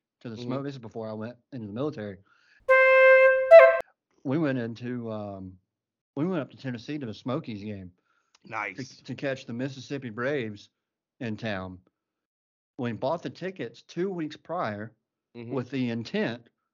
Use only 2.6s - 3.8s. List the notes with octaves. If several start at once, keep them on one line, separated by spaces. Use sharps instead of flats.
C5
E5
C5